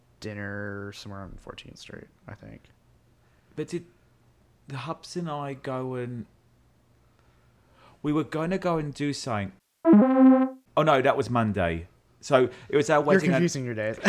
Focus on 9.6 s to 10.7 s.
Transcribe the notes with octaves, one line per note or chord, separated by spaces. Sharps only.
E4
G#3
C4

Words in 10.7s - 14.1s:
Oh no, that was Monday. So it was our wedding. You're confusing your days.